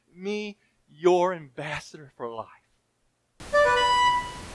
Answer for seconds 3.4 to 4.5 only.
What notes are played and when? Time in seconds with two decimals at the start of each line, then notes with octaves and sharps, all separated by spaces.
3.54 D5
3.65 B4
3.76 B5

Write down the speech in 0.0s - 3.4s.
me your ambassador for life.